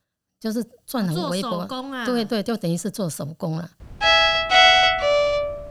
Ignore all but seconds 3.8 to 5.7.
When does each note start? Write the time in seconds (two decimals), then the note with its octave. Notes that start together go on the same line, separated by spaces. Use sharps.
4.01 E5 G#5
4.50 E5 F#5
5.00 D5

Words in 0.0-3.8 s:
就是赚很微薄。工啊，对对，就等于是做手工了。